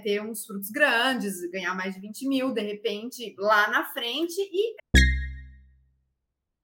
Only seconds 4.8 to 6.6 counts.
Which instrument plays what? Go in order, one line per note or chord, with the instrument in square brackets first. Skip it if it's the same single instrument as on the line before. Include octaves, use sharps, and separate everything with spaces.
[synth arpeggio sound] C2 G#6 A#6 C7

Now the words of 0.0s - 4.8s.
ter uns frutos grandes, ganhar mais de 20 mil, de repente, lá na frente, e